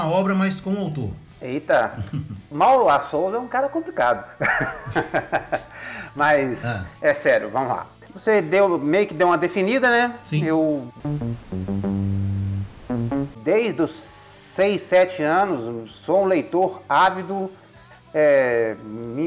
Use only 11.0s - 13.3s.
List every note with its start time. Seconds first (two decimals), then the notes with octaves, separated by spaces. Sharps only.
11.05 D3
11.21 A#2
11.52 F#2
11.68 G2
11.84 G2
12.90 B2
12.96 A#2
13.11 C#3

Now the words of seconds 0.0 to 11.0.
a obra, mas com o autor. Eita, Mauro La Souza é um cara complicado. Mas Ah. é sério, vamos lá. Você deu meio que deu uma definida, né? Sim. Eu